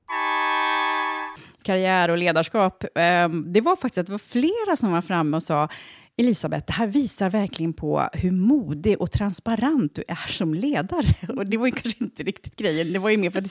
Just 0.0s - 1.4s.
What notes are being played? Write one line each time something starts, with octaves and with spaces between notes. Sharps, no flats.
D#4 G4 G#5 A5 B5 C#6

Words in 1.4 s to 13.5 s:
karriär och ledarskap. Eh, det var faktiskt att det var flera som var framme och sa, Elisabeth, det här visar verkligen på hur modig och transparent du är som ledare. Och det var ju kanske inte riktigt grejen, det var ju mer för att det